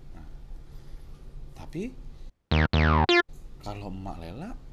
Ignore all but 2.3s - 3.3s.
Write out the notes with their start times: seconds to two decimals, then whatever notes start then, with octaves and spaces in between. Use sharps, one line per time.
2.51 D#2
2.73 D#2
3.09 F4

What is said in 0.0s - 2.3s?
Nah, tapi